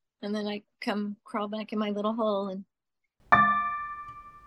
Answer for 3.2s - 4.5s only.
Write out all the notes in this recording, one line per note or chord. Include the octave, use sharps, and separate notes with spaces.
D6 A6